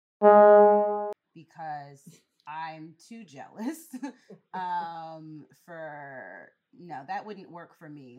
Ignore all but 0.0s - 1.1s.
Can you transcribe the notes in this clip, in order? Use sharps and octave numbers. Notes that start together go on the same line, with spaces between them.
G#3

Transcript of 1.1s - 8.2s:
because I'm too jealous um, for no, that wouldn't work for me.